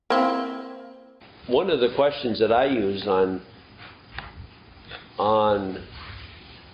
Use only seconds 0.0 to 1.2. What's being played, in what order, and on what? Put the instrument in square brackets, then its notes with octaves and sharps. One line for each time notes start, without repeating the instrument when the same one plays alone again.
[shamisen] A#3 C4 E4